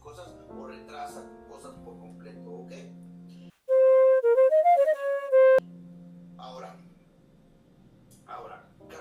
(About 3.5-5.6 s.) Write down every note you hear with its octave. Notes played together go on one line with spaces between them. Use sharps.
C5
A#4
C5
D#5
F5
C#5
D#5
C#5
C5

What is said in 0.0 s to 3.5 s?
cosas o retrasa cosas por completo, ¿ok?